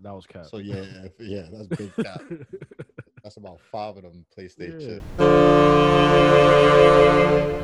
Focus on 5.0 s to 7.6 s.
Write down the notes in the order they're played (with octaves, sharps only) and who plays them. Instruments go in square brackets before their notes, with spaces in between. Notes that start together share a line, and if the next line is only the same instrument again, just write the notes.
[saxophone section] D3 F3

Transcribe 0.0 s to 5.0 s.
That was cat. So yeah, yeah, that's big cap. That's about five of them PlayStation.